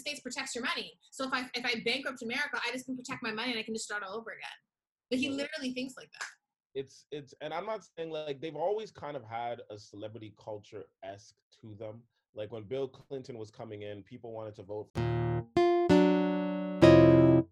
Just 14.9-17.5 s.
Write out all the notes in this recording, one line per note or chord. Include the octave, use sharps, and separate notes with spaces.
D#2 A#2
F4
F#3 D4
F2 C3 E4 F4 C#5 D#5